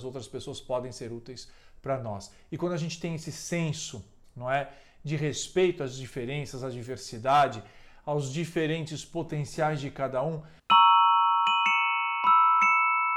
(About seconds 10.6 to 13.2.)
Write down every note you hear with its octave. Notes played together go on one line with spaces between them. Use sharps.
A#5 C#6 E6 D#7 F#7
D#7 F#7
C#7 E7
B5 E6
C#7 E7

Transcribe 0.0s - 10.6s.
outras pessoas podem ser úteis para nós. E quando a gente tem esse senso, não é, de respeito às diferenças, à diversidade, aos diferentes potenciais de cada um,